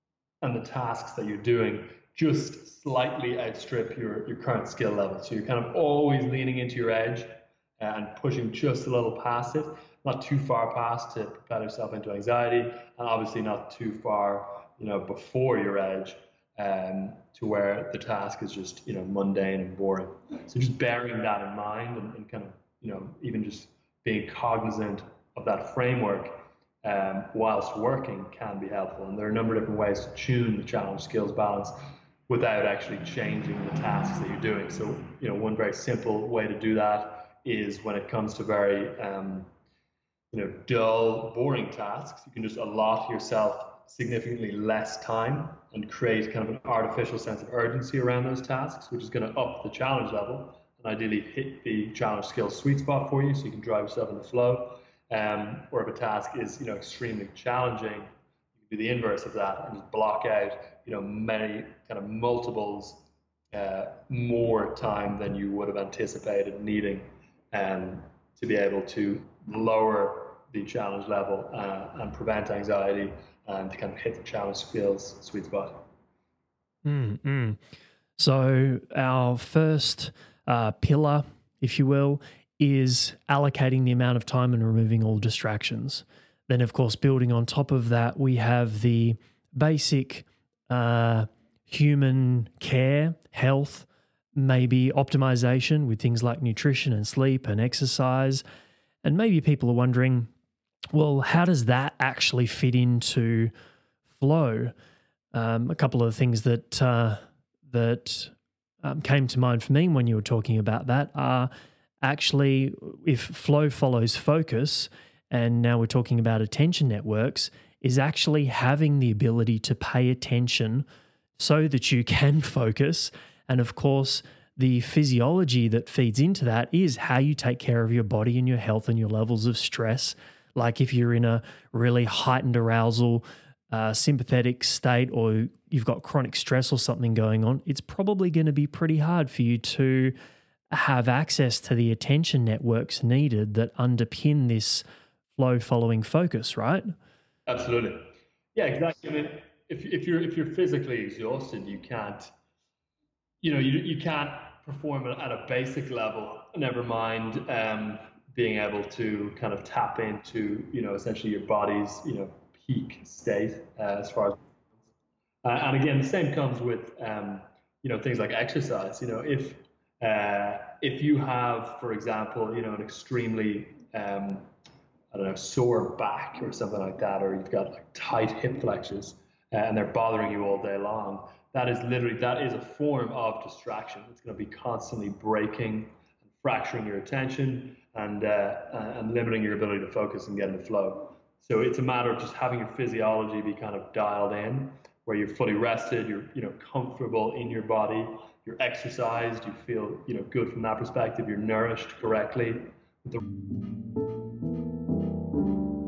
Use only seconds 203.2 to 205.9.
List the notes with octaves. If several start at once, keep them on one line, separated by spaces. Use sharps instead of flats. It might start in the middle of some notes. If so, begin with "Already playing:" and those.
Already playing: A1 G2 D3
A#1 A2 G3
A#1 A#2 A3 A4
E2 E3 A#3
F2 E3 G3 A#3
D2 D3 G3